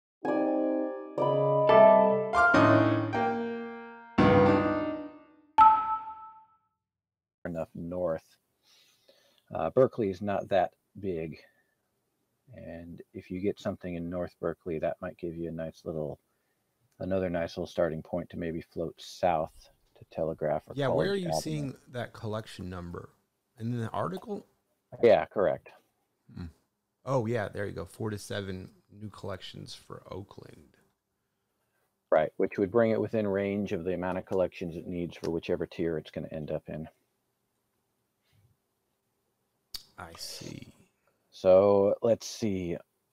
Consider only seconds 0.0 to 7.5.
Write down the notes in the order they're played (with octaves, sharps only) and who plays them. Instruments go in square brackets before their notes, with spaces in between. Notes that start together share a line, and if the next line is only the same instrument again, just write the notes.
[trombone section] C4 D#4 G4 [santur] D5 G#5
[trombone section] C#3 [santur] D5 D#5 B5
[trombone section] C3 G3 [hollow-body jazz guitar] A4 [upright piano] E5 D6
[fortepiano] F5 C6 D6 F6
A2 D#3 C#4 D4 D#5 D#6
A#3 G5
C#2 G2 D#3 B3
D4 D#4
[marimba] A5 E6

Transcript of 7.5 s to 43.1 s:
enough north, uh, Berkeley is not that big. And if you get something in North Berkeley, that might give you a nice little, another nice little starting point to maybe float south to Telegraph or yeah. Where are you Avenue. seeing that collection number? In the article? Yeah, correct. Oh, yeah. There you go. Four to seven new collections for Oakland. Right, which would bring it within range of the amount of collections it needs for whichever tier it's going to end up in. I see. So let's see.